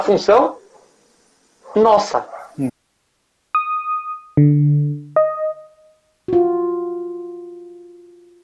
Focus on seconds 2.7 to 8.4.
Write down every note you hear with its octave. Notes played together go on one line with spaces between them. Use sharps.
D#6
D3
D#5
F4 F#4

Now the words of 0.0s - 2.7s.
função nossa, uhum.